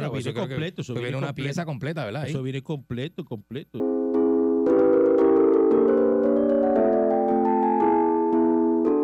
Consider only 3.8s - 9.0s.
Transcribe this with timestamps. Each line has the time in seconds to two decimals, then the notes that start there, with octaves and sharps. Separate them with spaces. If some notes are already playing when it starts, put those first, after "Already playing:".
Already playing: C4 E4 G#4 C5
4.14 C4 E4 G#4
4.66 C#4 E4 G4 B4
4.79 B4
4.93 A#4
5.06 A#4
5.18 C#4 E4 G4 A#4
5.36 A4
5.54 A4
5.71 A#3 D4 G4 A#4
5.88 C5
5.97 B4
6.23 A#3 D4 G4 C#5
6.36 D5
6.50 C#5
6.63 F#5
6.75 A3 C4 F4 A4 E5
6.93 D5
7.11 G5
7.28 A3 C4 F4 A4 G5
7.45 A5
7.63 G#5
7.80 B3 E4 G#4 A5
8.33 B3 E4 G#4
8.85 D4 F#4 A4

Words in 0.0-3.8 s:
No, no, viene eso creo que- completo, eso que viene viene una completo. pieza completa, ¿verdad? Eso viene completo, completo.